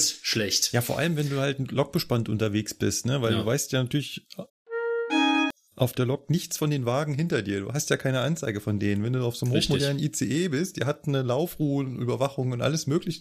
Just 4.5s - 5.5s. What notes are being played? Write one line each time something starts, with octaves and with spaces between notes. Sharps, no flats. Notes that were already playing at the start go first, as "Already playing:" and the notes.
A#4
C#4 D#4 G#5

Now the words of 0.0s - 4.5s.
ist schlecht. Ja, vor allem, wenn du halt lokbespannt unterwegs bist, ne? Weil Ja. du weißt ja natürlich